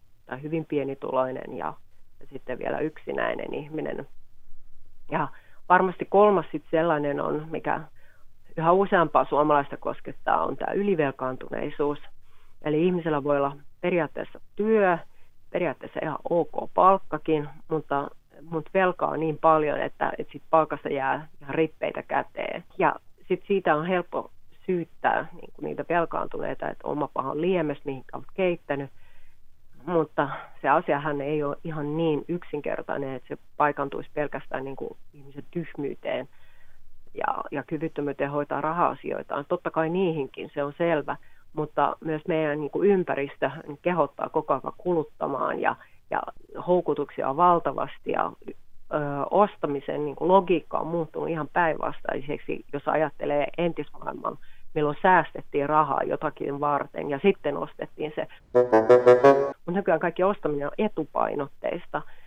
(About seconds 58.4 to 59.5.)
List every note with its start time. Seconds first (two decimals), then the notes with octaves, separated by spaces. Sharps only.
58.55 B2
58.73 A2
58.89 B2
59.07 B2
59.23 C#3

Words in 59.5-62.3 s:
Mutta nykyään kaikki ostaminen on etupainotteista,